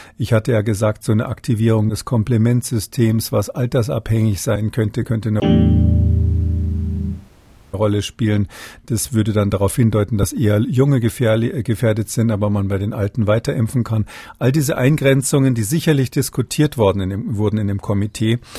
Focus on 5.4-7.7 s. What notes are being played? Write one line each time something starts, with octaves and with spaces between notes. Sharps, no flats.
E2 A2 D3 G3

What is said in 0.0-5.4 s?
Ich hatte ja gesagt, so eine Aktivierung des Komplementsystems, was altersabhängig sein könnte, könnte eine